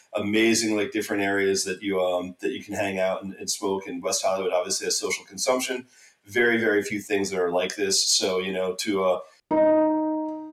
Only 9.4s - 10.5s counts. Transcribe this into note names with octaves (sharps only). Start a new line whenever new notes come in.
D#4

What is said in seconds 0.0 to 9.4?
Amazing, like different areas that you um, that you can hang out and, and smoke. And West Hollywood obviously has social consumption very, very few things that are like this. So, you know, to uh,